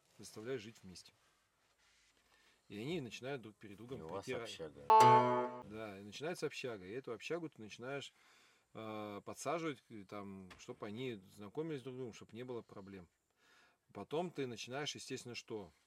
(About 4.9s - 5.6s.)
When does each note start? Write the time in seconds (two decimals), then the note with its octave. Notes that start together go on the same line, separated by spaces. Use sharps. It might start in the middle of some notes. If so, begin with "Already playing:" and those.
Already playing: A3
5.00 B2